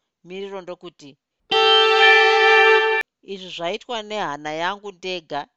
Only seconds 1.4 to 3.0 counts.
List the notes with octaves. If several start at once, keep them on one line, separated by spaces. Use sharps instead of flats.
G4 A4
A6 D7 G7